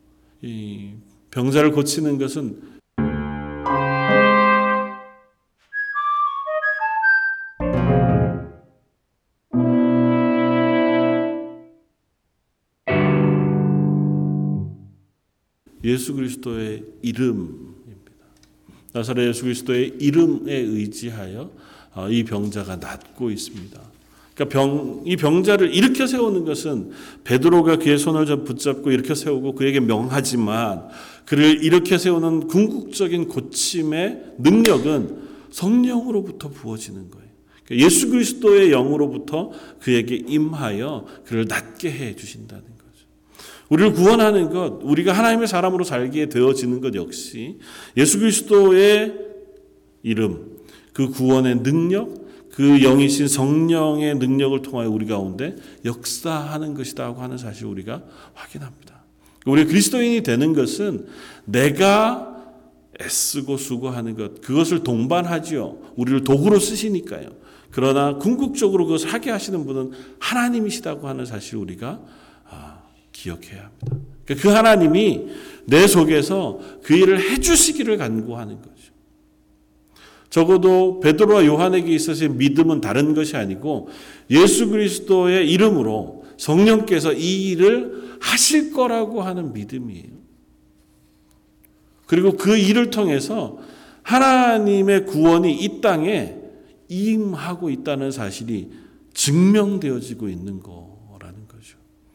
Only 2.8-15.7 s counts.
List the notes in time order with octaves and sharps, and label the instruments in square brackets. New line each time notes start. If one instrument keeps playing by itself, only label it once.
[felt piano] D2
[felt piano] C#3 B5 [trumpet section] G4 C5
[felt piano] G#3 C4
[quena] G#6
D6
C#6
D#5
G#6
A5
G6
[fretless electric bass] A#1 [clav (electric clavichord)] D4 C5 C#5
[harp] F2 F3 [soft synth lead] B2
[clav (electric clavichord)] C#3 G#3 C4
[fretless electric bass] D#2 A2 C#3 [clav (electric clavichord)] G#3
[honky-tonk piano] B2 [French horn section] C4 D4 E4
[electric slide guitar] G2 D3 F#4 G4 B4 E5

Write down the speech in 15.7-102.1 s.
예수 그리스도의 이름입니다. 나사렛 예수 그리스도의 이름에 의지하여 어, 이 병자가 낫고 있습니다. 그러니까 병, 이 병자를 일으켜 세우는 것은 베드로가 그의 손을 붙잡고 일으켜 세우고 그에게 명하지만 그를 일으켜 세우는 궁극적인 고침의 능력은 성령으로부터 부어지는 거예요. 그러니까 예수 그리스도의 영으로부터 그에게 임하여 그를 낫게 해 주신다는 거죠. 우리를 구원하는 것, 우리가 하나님의 사람으로 살게 되어지는 것 역시 예수 그리스도의 이름, 그 구원의 능력, 그 영이신 성령의 능력을 통하여 우리 가운데 역사하는 것이다고 하는 사실 우리가 확인합니다. 우리 그리스도인이 되는 것은 내가 애쓰고 수고하는 것, 그것을 동반하지요. 우리를 도구로 쓰시니까요. 그러나 궁극적으로 그것을 하게 하시는 분은 하나님이시다고 하는 사실 우리가 아, 기억해야 합니다. 그러니까 그 하나님이 내 속에서 그 일을 해주시기를 간구하는 거죠. 적어도 베드로와 요한에게 있어서의 믿음은 다른 것이 아니고 예수 그리스도의 이름으로 성령께서 이 일을 하실 거라고 하는 믿음이에요. 그리고 그 일을 통해서 하나님의 구원이 이 땅에 임하고 있다는 사실이 증명되어지고 있는 거라는 거죠.